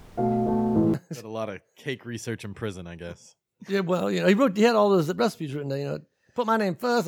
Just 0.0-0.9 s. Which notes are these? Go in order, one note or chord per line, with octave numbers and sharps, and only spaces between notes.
B2 A3 F5
B2 A3
A2 E3 G#3